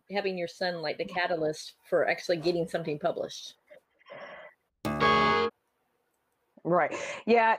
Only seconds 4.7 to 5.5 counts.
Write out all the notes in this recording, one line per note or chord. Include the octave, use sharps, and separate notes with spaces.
D2
G#4 A#4 C#5 C#6